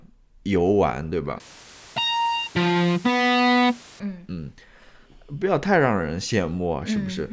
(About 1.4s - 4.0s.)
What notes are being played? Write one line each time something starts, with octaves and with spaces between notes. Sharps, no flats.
A#5
F3
B3